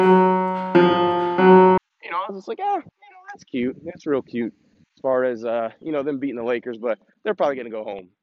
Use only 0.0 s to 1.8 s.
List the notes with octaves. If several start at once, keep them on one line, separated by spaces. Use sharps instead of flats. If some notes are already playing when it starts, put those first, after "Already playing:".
Already playing: F#3
F3
F#3